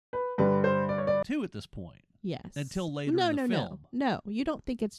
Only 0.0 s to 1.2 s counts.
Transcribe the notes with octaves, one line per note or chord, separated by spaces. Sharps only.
B4
G2 D3 G3 B4
C5
D5
C#5
D5